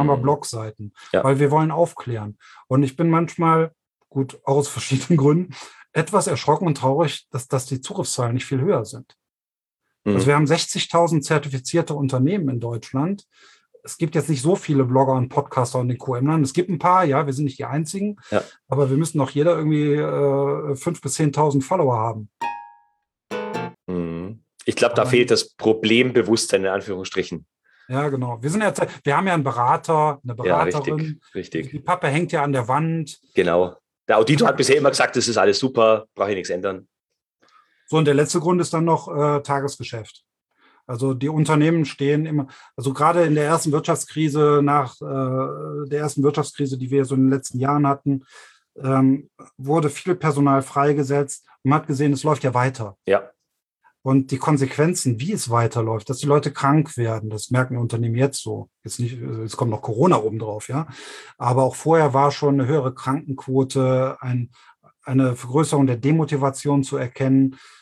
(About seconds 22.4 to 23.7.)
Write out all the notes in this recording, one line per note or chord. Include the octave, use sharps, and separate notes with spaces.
G#5 A#5
G#3 A4 B4
B2 F3 A#3 A4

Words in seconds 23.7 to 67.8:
Mhm. Ich glaube, da fehlt das Problembewusstsein in Anführungsstrichen. Ja, genau. Wir sind ja, wir haben ja einen Berater, eine Beraterin. Ja, richtig, richtig. Die Pappe hängt ja an der Wand. Genau. Der Auditor hat bisher immer gesagt, das ist alles super, brauche ich nichts ändern. So, und der letzte Grund ist dann noch äh, Tagesgeschäft. Also die Unternehmen stehen immer, also gerade in der ersten Wirtschaftskrise, nach äh, der ersten Wirtschaftskrise, die wir so in den letzten Jahren hatten, ähm, wurde viel Personal freigesetzt. Man hat gesehen, es läuft ja weiter. Ja. Und die Konsequenzen, wie es weiterläuft, dass die Leute krank werden, das merken die Unternehmen jetzt so. Jetzt nicht, jetzt kommt noch Corona oben drauf, ja. Aber auch vorher war schon eine höhere Krankenquote, ein, eine Vergrößerung der Demotivation zu erkennen